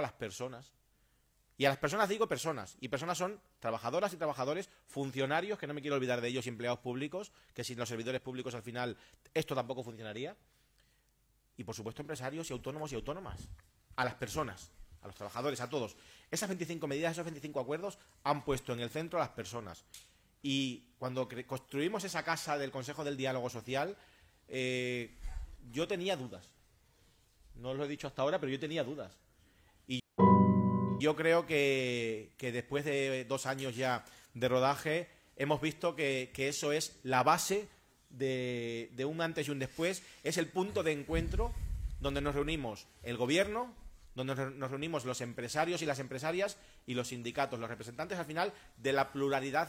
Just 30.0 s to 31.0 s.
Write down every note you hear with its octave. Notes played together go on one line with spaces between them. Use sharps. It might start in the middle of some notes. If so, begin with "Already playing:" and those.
G2 B2 F#3 B4 B5 C6